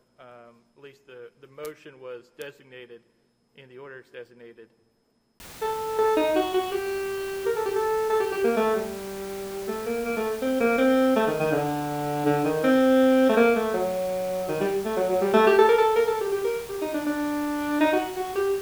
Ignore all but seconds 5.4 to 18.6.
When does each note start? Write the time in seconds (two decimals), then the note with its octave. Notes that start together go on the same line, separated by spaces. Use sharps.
5.61 A4
5.98 A4
6.17 D#4
6.36 F#4
6.54 F#4
6.72 G4
7.46 A#4
7.56 A4
7.66 G4
7.76 A4
8.09 A4
8.20 G4
8.32 G4
8.44 A#3
8.57 A3
8.75 G3
9.68 A3
9.86 A#3
10.05 A#3
10.17 A3
10.42 C4
10.60 A#3
10.78 C4
11.16 A3
11.27 D#3
11.39 D#3
11.52 D3
12.26 D3
12.45 D#3
12.64 C4
13.29 A3
13.37 A#3
13.56 A3
13.74 F#3
14.48 D#3
14.60 G3
14.85 A3
14.96 F#3
15.10 F#3
15.21 G3
15.34 A3
15.47 G4
15.59 A4
15.69 A#4
15.78 A4
15.96 A#4
16.07 A4
16.21 G4
16.32 G4
16.44 A#4
16.69 G4
16.82 D#4
16.94 D4
17.07 D4
17.81 D#4
17.93 F#4
18.17 F#4
18.35 G4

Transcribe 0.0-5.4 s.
um, at least the, the motion was designated in the order it's designated.